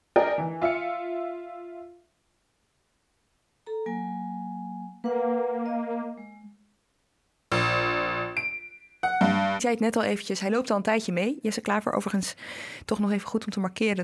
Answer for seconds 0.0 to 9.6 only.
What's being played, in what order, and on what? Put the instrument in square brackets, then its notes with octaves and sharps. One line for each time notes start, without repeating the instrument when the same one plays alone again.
[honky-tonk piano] D4 G#4 A#4 D#5 G5
E3
F4 E5 F6 C#7
[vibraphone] A4 A#5
F#3 A#3 G#5
[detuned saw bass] A#3 [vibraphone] B4 F#5
[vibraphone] D#5
G#3
[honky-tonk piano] A#1
D7
F#5
G2